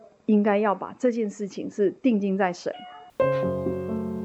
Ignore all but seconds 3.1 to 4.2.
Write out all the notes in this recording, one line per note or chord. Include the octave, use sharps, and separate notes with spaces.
C#3 C5
F#2
F#3
A3